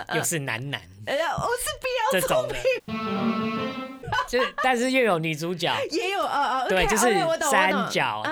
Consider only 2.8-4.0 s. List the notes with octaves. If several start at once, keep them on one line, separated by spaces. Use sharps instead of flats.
A3
G3
A#3
A3
A3
C4